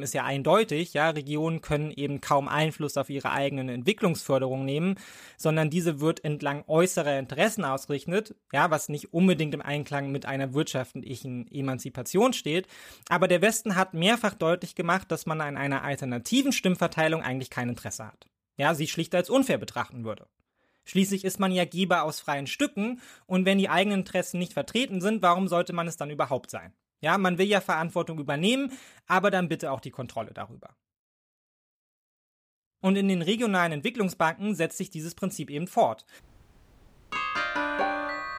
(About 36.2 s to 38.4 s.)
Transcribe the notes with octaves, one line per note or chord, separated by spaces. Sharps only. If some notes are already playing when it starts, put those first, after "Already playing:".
C5 C#5 D6 D#6
F4 D5 D#5 G6 A6
D4 B4
C#5 G5 C#6
B6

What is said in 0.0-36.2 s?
ist ja eindeutig, ja, Regionen können eben kaum Einfluss auf ihre eigenen Entwicklungsförderung nehmen, sondern diese wird entlang äußerer Interessen ausgerichtet, ja, was nicht unbedingt im Einklang mit einer wirtschaftlichen Emanzipation steht, aber der Westen hat mehrfach deutlich gemacht, dass man an einer alternativen Stimmverteilung eigentlich kein Interesse hat ja, sie schlicht als unfair betrachten würde. Schließlich ist man ja Geber aus freien Stücken und wenn die eigenen Interessen nicht vertreten sind, warum sollte man es dann überhaupt sein? Ja, man will ja Verantwortung übernehmen, aber dann bitte auch die Kontrolle darüber. Und in den regionalen Entwicklungsbanken setzt sich dieses Prinzip eben fort.